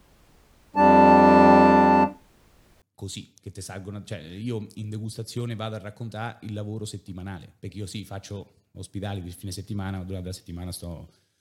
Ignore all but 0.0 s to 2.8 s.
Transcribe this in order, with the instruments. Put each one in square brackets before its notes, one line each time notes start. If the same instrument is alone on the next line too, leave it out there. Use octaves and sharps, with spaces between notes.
[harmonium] F2 G3 D4 A5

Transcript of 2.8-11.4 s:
così che ti salgono. Cioè, io in degustazione vado a raccontare il lavoro settimanale, perché io sì, faccio ospitali il fine settimana, ma durante la settimana sto...